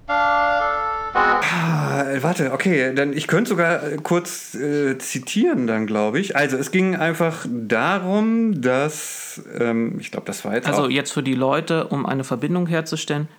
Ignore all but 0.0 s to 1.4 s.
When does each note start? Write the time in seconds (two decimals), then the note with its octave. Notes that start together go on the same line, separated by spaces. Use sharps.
0.09 D4 F5
0.60 A4
1.15 G#3 B3 C4 F#4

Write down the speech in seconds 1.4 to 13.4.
Ah, warte, okay, dann ich könnte sogar äh, kurz äh, zitieren dann, glaube ich. Also es ging einfach darum, dass ähm, ich glaube, das war jetzt Also jetzt für die Leute, um eine Verbindung herzustellen.